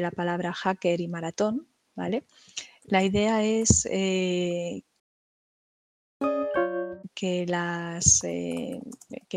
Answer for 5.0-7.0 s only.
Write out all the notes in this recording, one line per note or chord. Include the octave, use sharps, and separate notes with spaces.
C#4 G#4 D5 D#5 D#6
F#3 F4 C#5 G6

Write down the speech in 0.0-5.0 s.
la palabra hacker y maratón, ¿vale? La idea es eh,